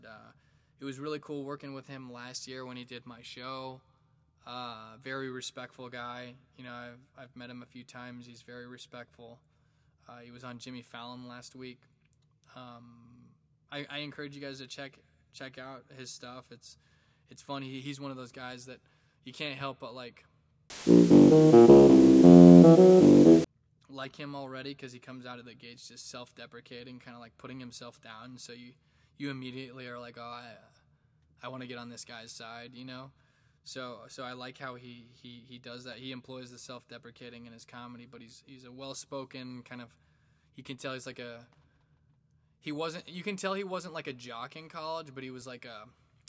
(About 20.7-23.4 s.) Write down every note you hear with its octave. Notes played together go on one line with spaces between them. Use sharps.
A#1
G1
D#3
A#2
C#2
C2
F2
E3
F#3
G1
E2